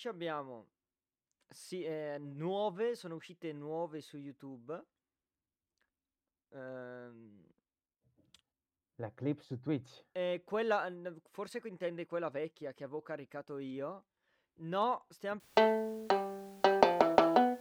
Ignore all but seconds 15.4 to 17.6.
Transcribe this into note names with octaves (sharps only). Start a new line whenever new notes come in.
A3
G3
G3
F3
E3
E3
B3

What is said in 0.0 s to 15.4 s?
abbiamo... Sì, eh, nuove, sono uscite nuove su YouTube. Ehm, La clip su Twitch. e quella, n- forse intende quella vecchia che avevo caricato io. No, stiamo